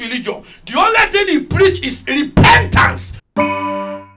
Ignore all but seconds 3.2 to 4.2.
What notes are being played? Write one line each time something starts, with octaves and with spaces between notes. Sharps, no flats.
G2 D5 B5 C#7 D#7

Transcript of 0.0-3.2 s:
religion. The only thing he preached is repentance